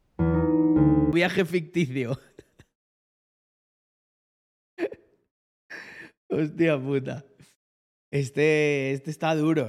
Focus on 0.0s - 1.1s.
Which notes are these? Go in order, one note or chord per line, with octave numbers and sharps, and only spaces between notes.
E2
D#4
D2